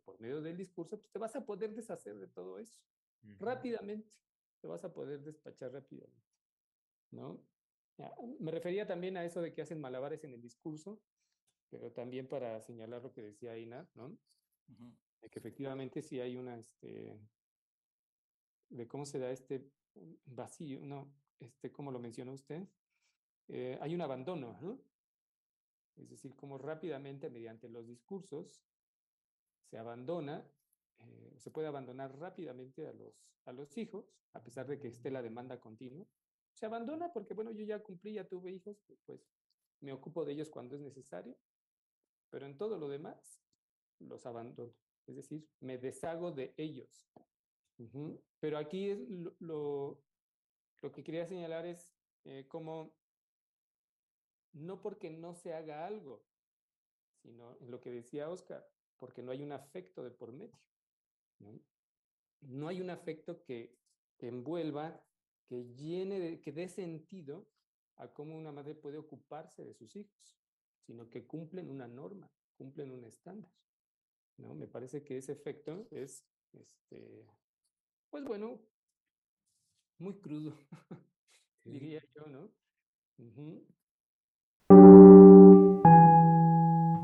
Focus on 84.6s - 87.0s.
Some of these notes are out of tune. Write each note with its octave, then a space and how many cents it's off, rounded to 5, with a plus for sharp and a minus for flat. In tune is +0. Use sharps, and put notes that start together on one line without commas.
F#3 +15 D4 +0 G4 +0
E3 -5 G#5 +0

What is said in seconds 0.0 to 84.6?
por medio del discurso, pues te vas a poder deshacer de todo eso rápidamente, te vas a poder despachar rápidamente. ¿no? Me refería también a eso de que hacen malabares en el discurso, pero también para señalar lo que decía Ina, ¿no? De que efectivamente sí hay una, este, de cómo se da este vacío, no, este, como lo mencionó usted, eh, hay un abandono, ¿no? Es decir, como rápidamente mediante los discursos se abandona, eh, se puede abandonar rápidamente a los, a los hijos, a pesar de que esté la demanda continua, se abandona porque, bueno, yo ya cumplí, ya tuve hijos, pues me ocupo de ellos cuando es necesario, pero en todo lo demás los abandono, es decir, me deshago de ellos. Pero aquí lo, lo, que quería señalar es eh, como no porque no se haga algo, sino en lo que decía Oscar, porque no hay un afecto de por medio. No, no hay un afecto que, que envuelva que llene, que dé sentido a cómo una madre puede ocuparse de sus hijos, sino que cumplen una norma, cumplen un estándar. ¿no? Me parece que ese efecto es, este, pues bueno, muy crudo, diría yo, ¿no?